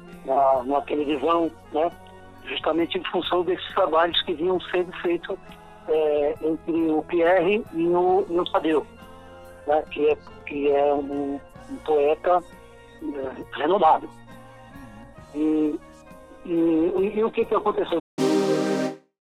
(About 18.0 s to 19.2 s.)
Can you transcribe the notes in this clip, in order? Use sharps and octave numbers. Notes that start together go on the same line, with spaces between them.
D#3 G3 C4 D#4 G4